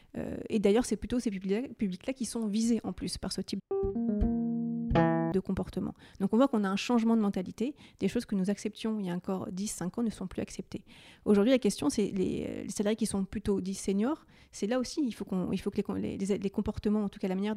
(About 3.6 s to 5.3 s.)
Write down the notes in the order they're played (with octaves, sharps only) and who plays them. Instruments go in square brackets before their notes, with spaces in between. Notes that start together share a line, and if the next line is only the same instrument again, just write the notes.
[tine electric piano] G4
[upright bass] G3
[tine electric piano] A#3
G#3
[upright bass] E3 [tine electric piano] A#3
[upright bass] C#3
E3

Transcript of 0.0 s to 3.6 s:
euh, et d'ailleurs, c'est plutôt ces publics-là qui sont visés en plus par ce type